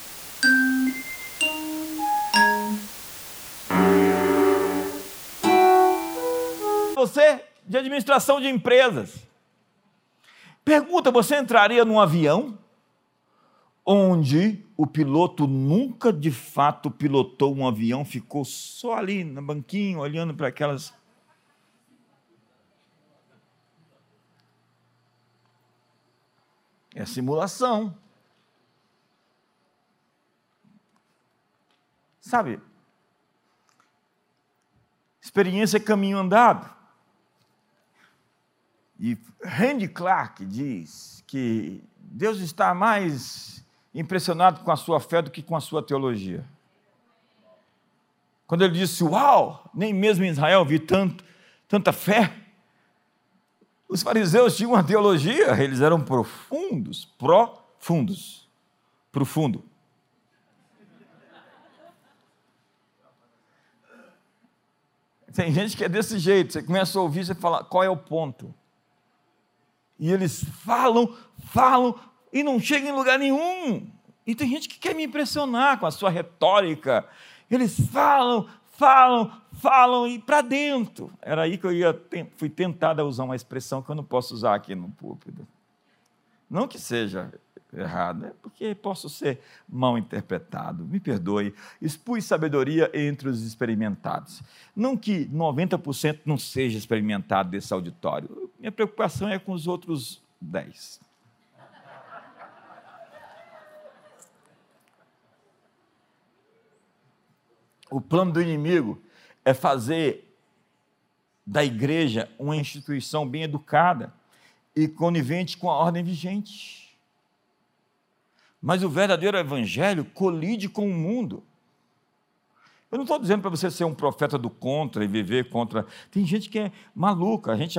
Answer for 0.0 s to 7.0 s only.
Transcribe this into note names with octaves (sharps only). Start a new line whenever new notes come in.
C4 G6
C7
D#4 F7
G#5
G#3 A#5 G#6
F#2 F#3 D4 G4 A4
E4 F#4 G5 A5
B4
G#4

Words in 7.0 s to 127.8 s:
você de administração de empresas. Pergunta: você entraria num avião onde o piloto nunca de fato pilotou um avião, ficou só ali no banquinho olhando para aquelas. É simulação. Sabe, Experiência é caminho andado. E Randy Clark diz que Deus está mais impressionado com a sua fé do que com a sua teologia. Quando ele disse, uau, nem mesmo em Israel vi tanto, tanta fé. Os fariseus tinham uma teologia, eles eram profundos, profundos, profundo. Tem gente que é desse jeito, você começa a ouvir, você fala, qual é o ponto? E eles falam, falam, e não chegam em lugar nenhum. E tem gente que quer me impressionar com a sua retórica. Eles falam, falam, falam e para dentro. Era aí que eu ia, fui tentado a usar uma expressão que eu não posso usar aqui no púlpito. Não que seja errado, é porque posso ser mal interpretado. Me perdoe. Expus sabedoria entre os experimentados. Não que 90% não seja experimentado desse auditório. Minha preocupação é com os outros 10. O plano do inimigo é fazer da igreja uma instituição bem educada e conivente com a ordem vigente. Mas o verdadeiro evangelho colide com o mundo. Eu não estou dizendo para você ser um profeta do contra e viver contra. Tem gente que é maluca. A gente